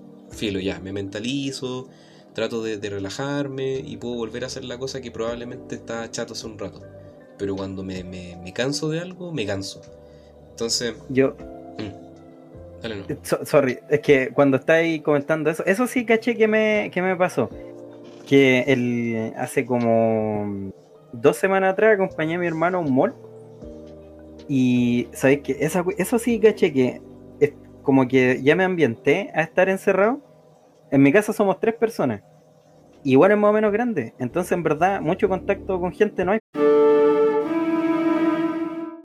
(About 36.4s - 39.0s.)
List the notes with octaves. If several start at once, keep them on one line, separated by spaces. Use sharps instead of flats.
D4 A4
D#4 E4